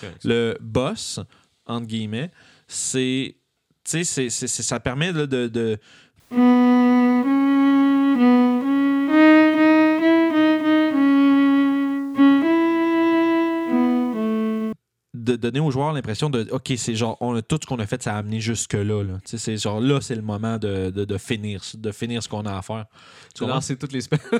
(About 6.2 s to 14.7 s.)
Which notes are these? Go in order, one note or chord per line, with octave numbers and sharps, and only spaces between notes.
B3
C#4
B3
C#4
D#4
D#4
E4
D#4
D#4
C#4
C#4
E4
B3
A3